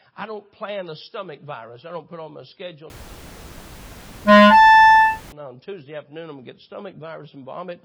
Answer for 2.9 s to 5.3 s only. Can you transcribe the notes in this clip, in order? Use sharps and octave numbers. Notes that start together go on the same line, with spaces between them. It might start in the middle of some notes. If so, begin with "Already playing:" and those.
G#3
A5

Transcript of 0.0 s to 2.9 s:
I don't plan a stomach virus. I don't put on my schedule